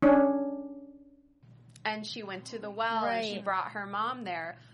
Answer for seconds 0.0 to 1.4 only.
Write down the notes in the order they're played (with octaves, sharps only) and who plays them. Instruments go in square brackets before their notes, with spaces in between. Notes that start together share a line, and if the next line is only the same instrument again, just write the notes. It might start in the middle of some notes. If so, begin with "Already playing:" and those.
[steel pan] C#4 D4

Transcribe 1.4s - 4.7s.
and she went to the well and she brought her mom there.